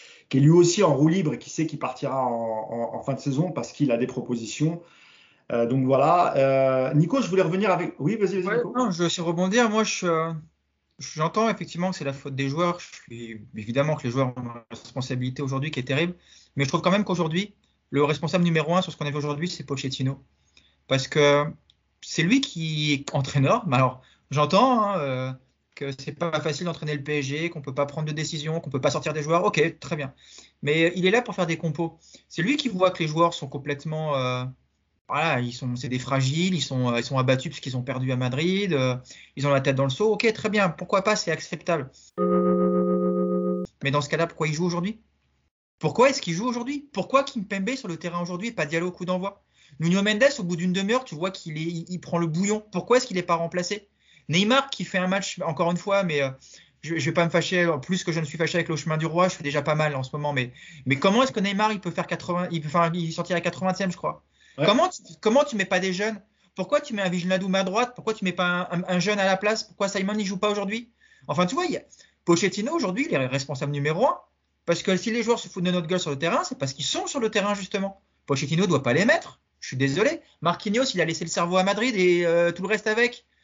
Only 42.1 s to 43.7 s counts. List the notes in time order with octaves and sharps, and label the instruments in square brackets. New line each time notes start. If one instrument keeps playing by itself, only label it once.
[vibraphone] F#3 F4 G#4 C5 D#6